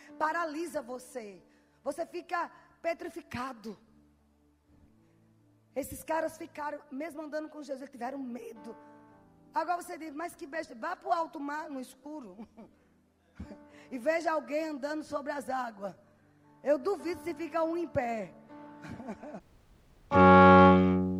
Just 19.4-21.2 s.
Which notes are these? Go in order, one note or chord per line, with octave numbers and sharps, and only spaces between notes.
F#2 C#4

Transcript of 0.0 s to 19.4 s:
Paralisa você. Você fica petrificado. Esses caras ficaram, mesmo andando com Jesus, tiveram medo. Agora você diz, mas que besta, vá para o alto mar, no escuro. e veja alguém andando sobre as águas. Eu duvido se fica um em pé.